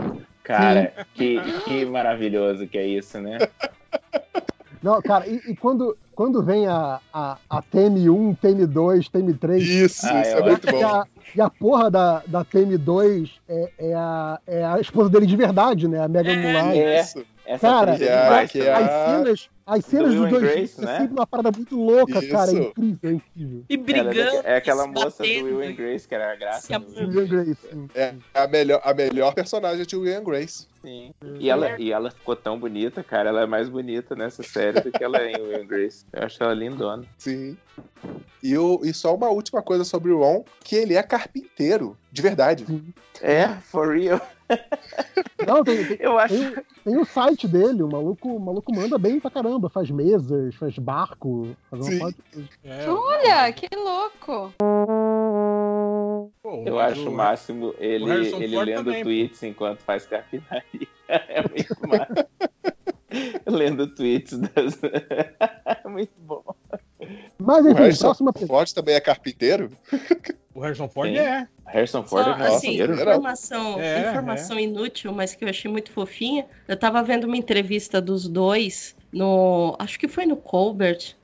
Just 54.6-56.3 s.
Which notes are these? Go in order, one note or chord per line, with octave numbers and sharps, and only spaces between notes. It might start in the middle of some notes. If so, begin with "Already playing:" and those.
Already playing: G#3
A3
G#3